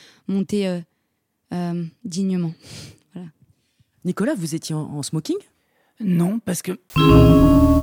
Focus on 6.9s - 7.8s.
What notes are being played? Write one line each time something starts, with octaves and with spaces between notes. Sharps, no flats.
D#3 C4 C#4 E4 G#4
C2 A#2 D#3 C#4 D#5
E3
D#1 D4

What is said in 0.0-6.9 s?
monter euh, euh, dignement. voilà. Nicolas, vous étiez en, en smoking? Non, parce que